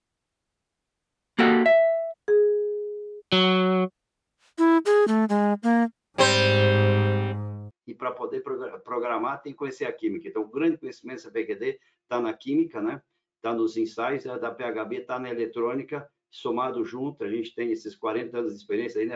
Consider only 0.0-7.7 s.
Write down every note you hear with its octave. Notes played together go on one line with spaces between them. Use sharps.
A#3 F#4 G4 A4 F#5
E5
G#4
F#3
E4
G#4
A3
G#3
A#3
G#2 G3 C4 C5